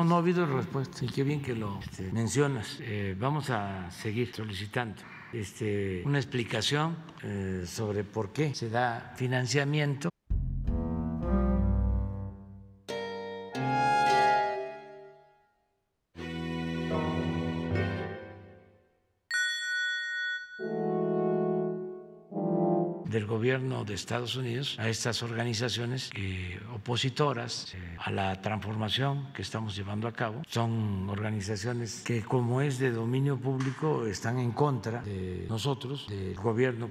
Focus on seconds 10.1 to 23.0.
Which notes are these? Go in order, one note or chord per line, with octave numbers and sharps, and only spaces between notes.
E1 C3
E2 A#3
B1 B2 F3 G3
G2
G2 A#4
D2 C3 F5 G#5
G4 D#5 E5
E2 F#4 B4
F#2 D#3
G2 G3 A3 F#4 C5
F#6 A#6
E3 G#3 A3 F#4
E3 F3 G3 A3 D#4 F4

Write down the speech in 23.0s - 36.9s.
del gobierno de Estados Unidos a estas organizaciones opositoras eh, a la transformación que estamos llevando a cabo. Son organizaciones que como es de dominio público están en contra de nosotros, del gobierno